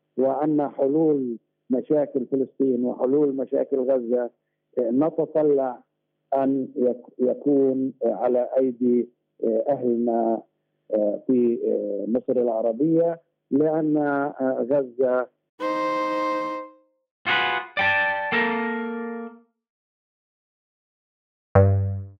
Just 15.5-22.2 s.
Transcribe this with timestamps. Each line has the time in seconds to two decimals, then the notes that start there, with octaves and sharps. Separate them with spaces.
15.60 D#4 C5
17.27 F4 F#4 G#4 A#4 B4
17.77 D5 G5 A5
18.32 A#3 A4 A#4
21.55 G2